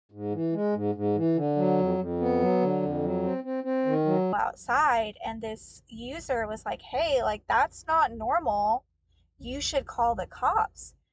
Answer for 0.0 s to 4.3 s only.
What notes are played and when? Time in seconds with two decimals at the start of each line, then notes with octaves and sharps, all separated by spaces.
0.12 G#2
0.33 E3
0.53 G#3
0.73 G#2
0.95 G#2
1.16 E3
1.36 D3
1.56 F#3
1.78 F2
1.98 F2
2.20 B3
2.40 F#3
2.61 D3
2.82 F2
3.03 F#3
3.23 C4
3.44 C4
3.64 C4
3.86 D#3
4.05 F#3